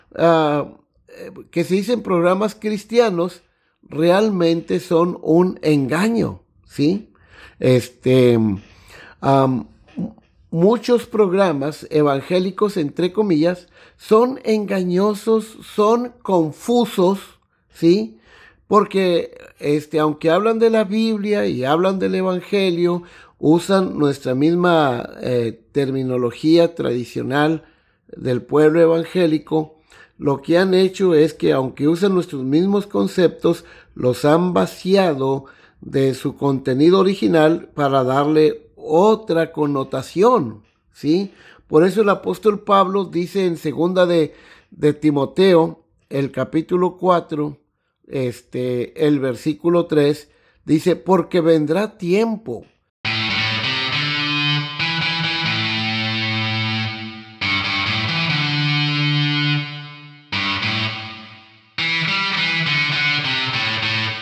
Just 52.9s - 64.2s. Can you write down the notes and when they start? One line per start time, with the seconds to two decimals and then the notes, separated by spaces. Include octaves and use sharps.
53.05 A2
53.30 G2
53.35 A2
53.64 C3
53.93 D3
54.80 E3
55.02 E3
55.24 E3
55.46 A2
57.42 G2
57.65 G2
57.87 A2
58.09 E3
58.30 D3
60.33 G2
60.63 A2
61.79 E3
62.08 G3
62.38 E3
62.67 D3
62.92 E3
62.96 D3
63.25 C3
63.54 A2
63.83 A2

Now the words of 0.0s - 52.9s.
ah, que se dicen programas cristianos, realmente son un engaño, ¿sí? Este, muchos programas evangélicos, entre comillas, son engañosos, son confusos, ¿sí? Porque este, aunque hablan de la Biblia y hablan del Evangelio, usan nuestra misma eh, terminología tradicional del pueblo evangélico, lo que han hecho es que aunque usan nuestros mismos conceptos, los han vaciado de su contenido original para darle otra connotación, ¿sí? Por eso el apóstol Pablo dice en segunda de, de Timoteo, el capítulo 4, este, el versículo 3, dice, porque vendrá tiempo